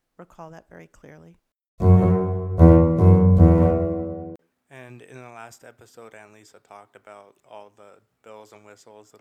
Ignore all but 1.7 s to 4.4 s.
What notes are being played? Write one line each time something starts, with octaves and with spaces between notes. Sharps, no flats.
F#2
E2
F#2
E2